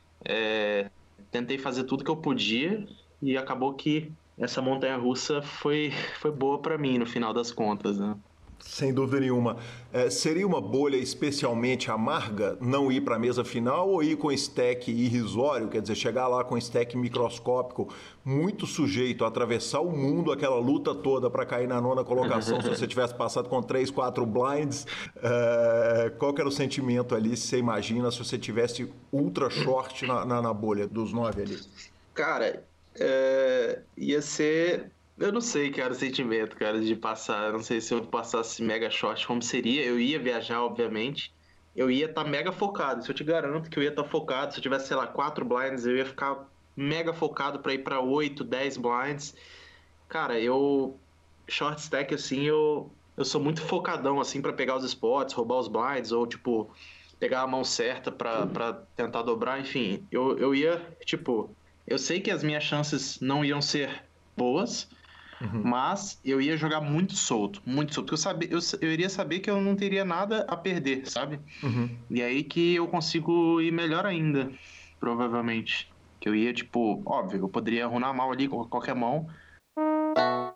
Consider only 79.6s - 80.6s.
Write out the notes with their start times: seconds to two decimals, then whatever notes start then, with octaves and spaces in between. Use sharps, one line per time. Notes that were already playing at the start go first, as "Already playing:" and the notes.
79.77 D#4
80.16 B2 F#4 A4 E5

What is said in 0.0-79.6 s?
é, tentei fazer tudo que eu podia e acabou que essa montanha russa foi, foi boa para mim no final das contas, né? Sem dúvida nenhuma. É, seria uma bolha especialmente amarga não ir para a mesa final ou ir com stack irrisório, quer dizer, chegar lá com stack microscópico, muito sujeito a atravessar o mundo, aquela luta toda para cair na nona colocação se você tivesse passado com três, quatro blinds? É, qual era o sentimento ali, se você imagina, se você tivesse ultra short na, na, na bolha dos nove ali? Cara, é, ia ser eu não sei, cara, o sentimento, cara, de passar. Não sei se eu passasse mega short, como seria. Eu ia viajar, obviamente. Eu ia estar tá mega focado. Se eu te garanto que eu ia estar tá focado, se eu tivesse, sei lá, quatro blinds, eu ia ficar mega focado para ir para 8, 10 blinds. Cara, eu. Short stack, assim, eu. Eu sou muito focadão, assim, para pegar os spots, roubar os blinds, ou, tipo, pegar a mão certa para tentar dobrar, enfim. Eu, eu ia, tipo. Eu sei que as minhas chances não iam ser boas, Uhum. Mas eu ia jogar muito solto, muito solto. Eu, sabia, eu, eu iria saber que eu não teria nada a perder, sabe? Uhum. E aí que eu consigo ir melhor ainda, provavelmente. Que eu ia, tipo, óbvio, eu poderia runar mal ali com qualquer mão,